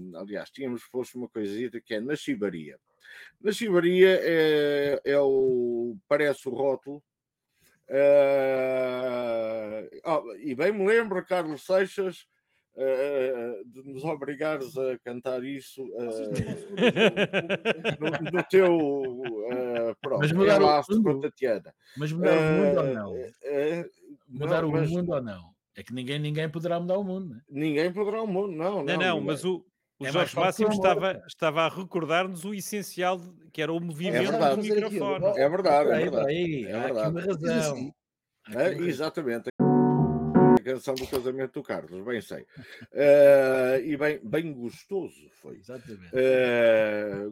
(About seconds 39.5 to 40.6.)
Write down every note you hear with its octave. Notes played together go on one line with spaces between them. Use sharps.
D3 F#3 B3
D#2
D3 F#3 B3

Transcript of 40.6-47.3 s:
a canção do casamento do Carlos, bem sei. Uh, e bem, bem gostoso foi. Exatamente. Uh,